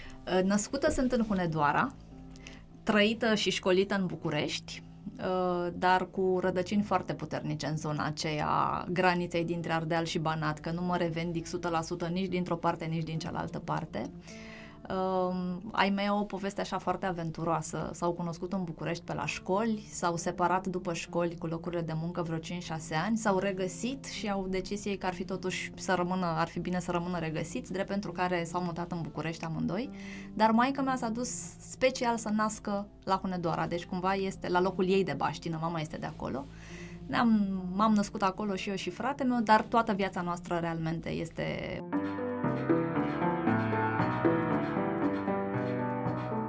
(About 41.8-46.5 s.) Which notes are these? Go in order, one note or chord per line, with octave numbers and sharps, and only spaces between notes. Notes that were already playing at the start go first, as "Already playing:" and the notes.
Already playing: F3
G2
B3
C2
E3
D2
F3
A2
A3
B1
E3
D2
G3
G2
G3
B2
D4
B1
A3